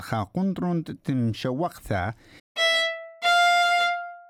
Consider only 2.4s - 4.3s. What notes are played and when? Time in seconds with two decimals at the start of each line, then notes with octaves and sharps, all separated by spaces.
2.57 E5
3.23 F5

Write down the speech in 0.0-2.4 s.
الخاقندرون تمشوقثة